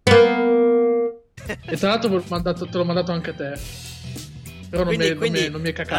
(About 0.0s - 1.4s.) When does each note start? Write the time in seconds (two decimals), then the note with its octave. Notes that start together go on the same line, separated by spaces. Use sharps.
0.07 A#3 B3